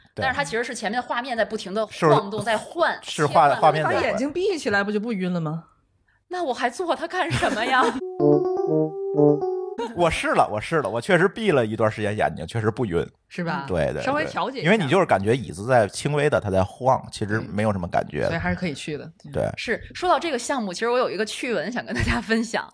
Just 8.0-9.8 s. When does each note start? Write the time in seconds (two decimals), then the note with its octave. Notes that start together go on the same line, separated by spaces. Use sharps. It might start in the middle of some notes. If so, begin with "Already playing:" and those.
Already playing: F#4
8.20 D3 F4
8.32 F#4
8.45 F#4
8.57 G4
8.69 D#3
9.16 D3 G#4
9.28 G4
9.41 F#4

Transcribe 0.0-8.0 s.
但是它其实是前面的画面在不停的晃动，在换，是画画面在把眼睛闭起来不就不晕了吗？那我还做它干什么呀？